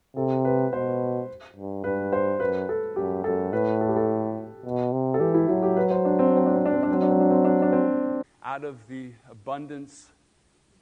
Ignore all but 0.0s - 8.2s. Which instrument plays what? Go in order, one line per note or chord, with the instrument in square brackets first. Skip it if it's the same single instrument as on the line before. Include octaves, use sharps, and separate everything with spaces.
[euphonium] C3 [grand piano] A4
[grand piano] B4
[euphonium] B2 [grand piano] C5
[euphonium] G2
[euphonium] G2 [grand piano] B4
[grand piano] C5
[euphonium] F#2 [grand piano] B4
[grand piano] A4
[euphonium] F#2 [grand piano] G4
[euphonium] F#2 [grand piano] A4
[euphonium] A2 [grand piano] B4
[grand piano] A4
G4
A4
[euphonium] B2
C3
[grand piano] A4
[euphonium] E3 [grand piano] G4
[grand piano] E4
[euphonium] F#3 [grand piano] E4
[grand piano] G4
B4
C5
D4
C4
D4
C4
D4
C4
D4
C4
D4
[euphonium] F#3 [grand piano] C4
[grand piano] D4
C4
D4
C4
D4
D4
C4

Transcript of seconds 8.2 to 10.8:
out of the abundance